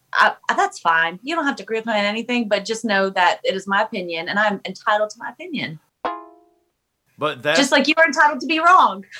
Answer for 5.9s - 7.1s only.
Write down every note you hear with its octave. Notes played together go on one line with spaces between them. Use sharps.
E4 F4 G#4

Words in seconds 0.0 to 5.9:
I, that's fine. You don't have to agree with me on anything, but just know that it is my opinion, and I'm entitled to my opinion.